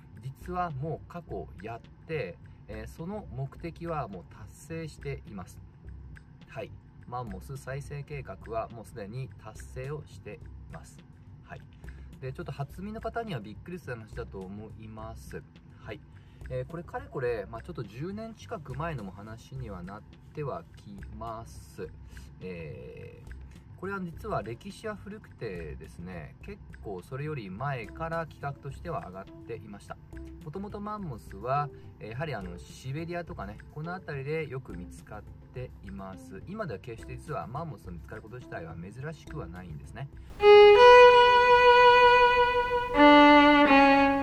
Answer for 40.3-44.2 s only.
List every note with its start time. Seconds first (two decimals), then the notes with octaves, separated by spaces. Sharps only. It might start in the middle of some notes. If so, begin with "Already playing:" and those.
40.41 G#4
40.78 B4
41.14 B4
42.96 D4
43.68 C#4